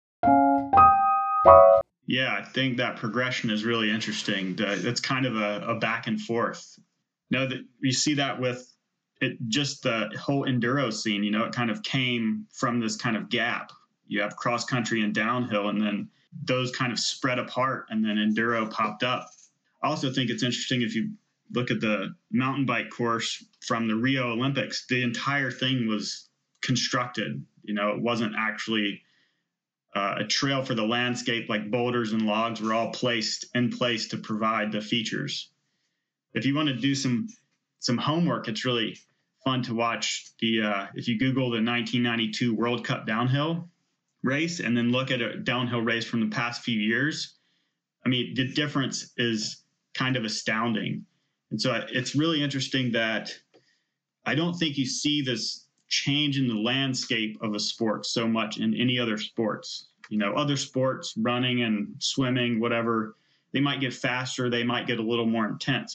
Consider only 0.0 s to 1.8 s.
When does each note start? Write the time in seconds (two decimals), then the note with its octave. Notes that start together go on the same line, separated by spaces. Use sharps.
0.23 C#4 F5
0.73 G5 D#6
1.45 C#5 E5 F#5 B5 C#6 D#6